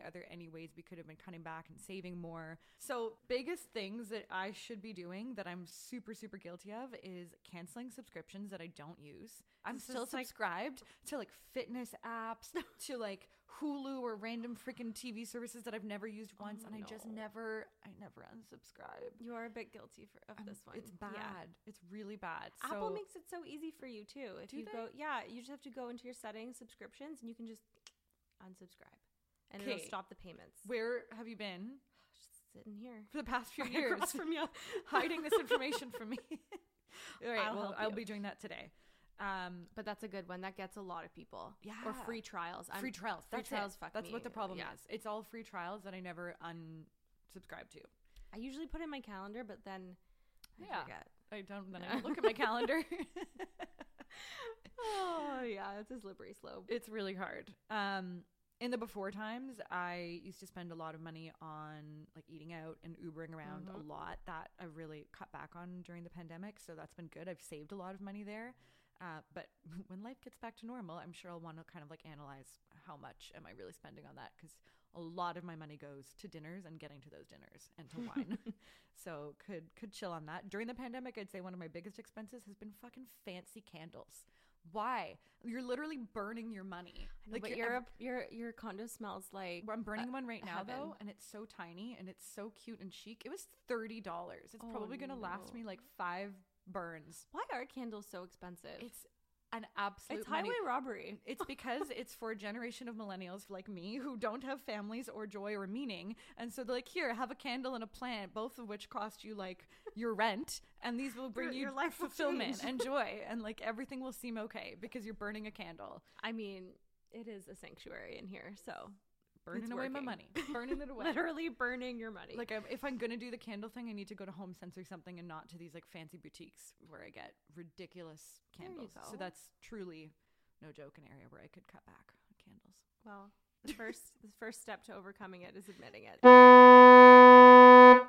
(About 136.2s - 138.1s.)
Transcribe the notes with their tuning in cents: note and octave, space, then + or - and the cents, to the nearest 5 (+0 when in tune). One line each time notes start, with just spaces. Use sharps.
B3 +20